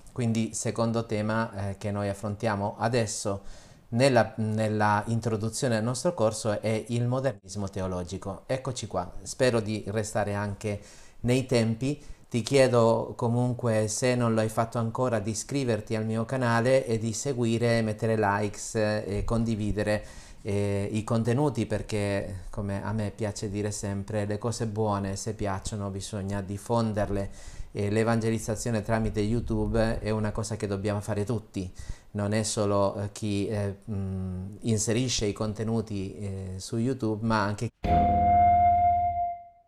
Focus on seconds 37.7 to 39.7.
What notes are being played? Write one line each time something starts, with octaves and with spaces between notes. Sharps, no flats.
G1 E2 G#2 F5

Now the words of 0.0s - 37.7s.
Quindi secondo tema eh, che noi affrontiamo adesso nella, nella, introduzione al nostro corso è il modernismo teologico. Eccoci qua, spero di restare anche nei tempi ti chiedo comunque, se non lo hai fatto ancora, di iscriverti al mio canale e di seguire, mettere likes e condividere eh, i contenuti perché, come a me piace dire sempre, le cose buone, se piacciono, bisogna diffonderle. E l'evangelizzazione tramite YouTube è una cosa che dobbiamo fare tutti, non è solo eh, chi eh, mh, inserisce i contenuti eh, su YouTube, ma anche